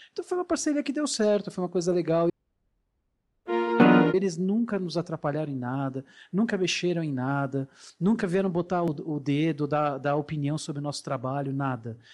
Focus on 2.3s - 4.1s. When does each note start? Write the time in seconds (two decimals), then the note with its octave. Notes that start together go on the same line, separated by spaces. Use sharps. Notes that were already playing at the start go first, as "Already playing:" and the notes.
3.46 A#3 F4 A#4
3.80 E2 F#3 B3 D4 D#4 F4 A#4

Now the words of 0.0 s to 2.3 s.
Então foi uma parceria que deu certo, foi uma coisa legal.